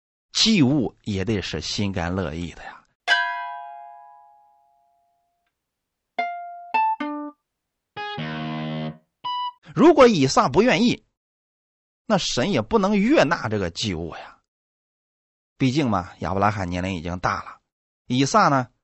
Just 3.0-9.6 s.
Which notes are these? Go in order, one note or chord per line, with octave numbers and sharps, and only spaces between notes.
F5 G#5 B5 G6
F5
A5
D4
G#4
D#2
B5